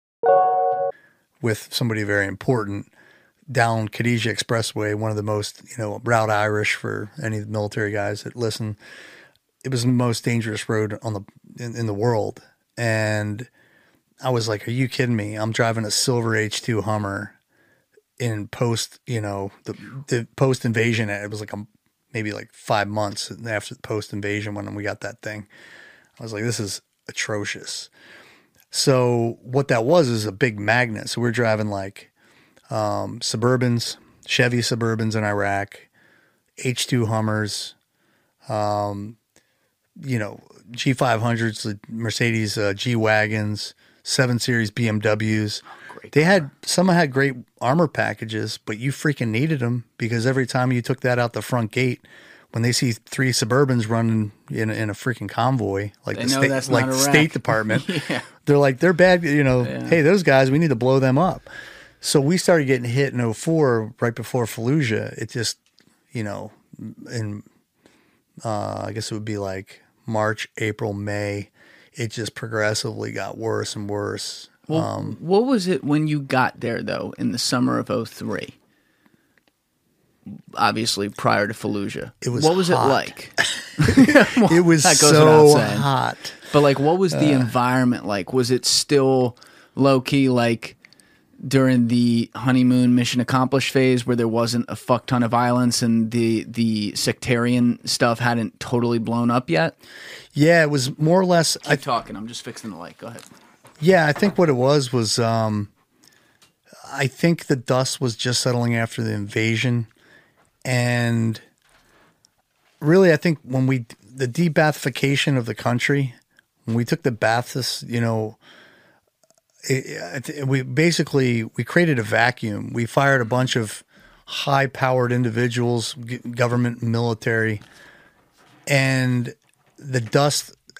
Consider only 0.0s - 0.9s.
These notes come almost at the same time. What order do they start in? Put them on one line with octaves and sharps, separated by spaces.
A#4 F#5 C#5